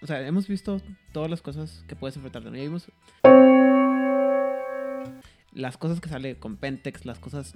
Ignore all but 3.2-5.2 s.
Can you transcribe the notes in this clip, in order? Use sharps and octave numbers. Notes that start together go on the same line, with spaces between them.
C4 C#5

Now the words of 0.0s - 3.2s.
O sea, hemos visto todas las cosas que puedes enfrentar. Ya vimos